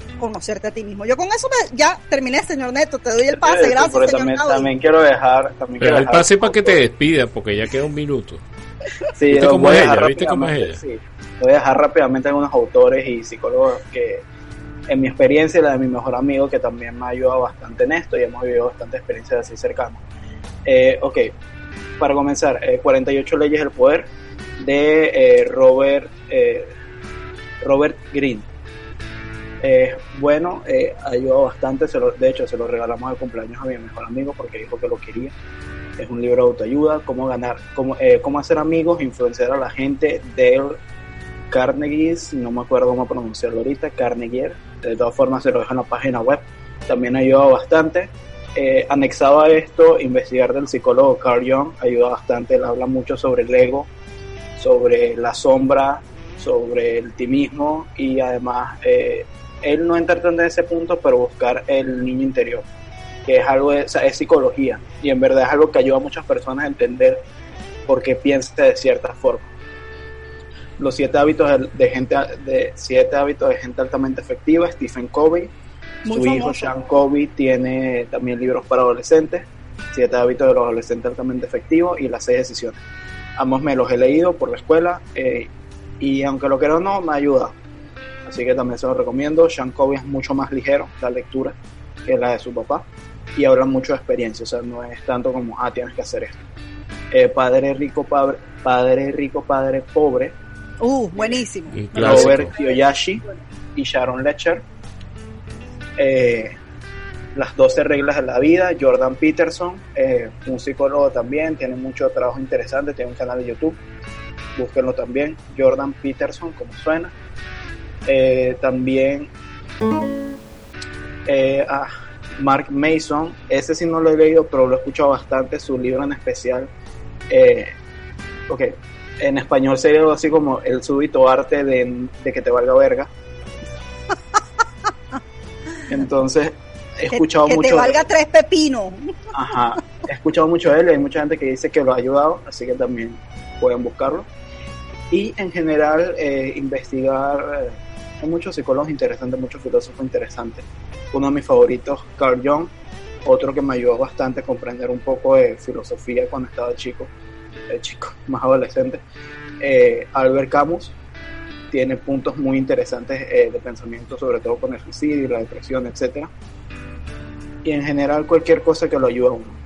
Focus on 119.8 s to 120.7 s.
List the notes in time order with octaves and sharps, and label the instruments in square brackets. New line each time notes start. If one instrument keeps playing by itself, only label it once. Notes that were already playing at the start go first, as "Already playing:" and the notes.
[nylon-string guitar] A3
D#4
C#4